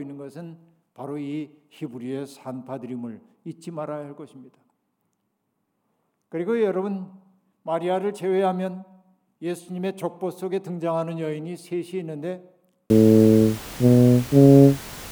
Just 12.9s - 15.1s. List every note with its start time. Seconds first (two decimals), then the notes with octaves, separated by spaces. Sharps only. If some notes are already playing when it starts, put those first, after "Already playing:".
Already playing: A2
13.81 B2
14.32 C#3